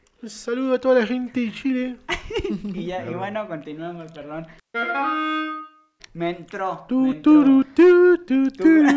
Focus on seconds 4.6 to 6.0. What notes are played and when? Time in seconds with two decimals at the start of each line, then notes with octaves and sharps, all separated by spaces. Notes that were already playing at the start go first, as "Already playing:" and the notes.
4.75 A#3
4.83 F4
4.94 C#4
5.03 D#4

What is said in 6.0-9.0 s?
Me entró. me Tu, entró.